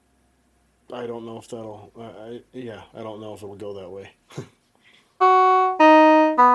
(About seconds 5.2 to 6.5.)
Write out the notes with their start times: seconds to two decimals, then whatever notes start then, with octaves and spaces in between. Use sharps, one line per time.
5.21 F#4
5.80 D#4
6.38 B3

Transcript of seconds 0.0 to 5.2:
I don't know if that'll. I, yeah, I don't know if it'll go that way.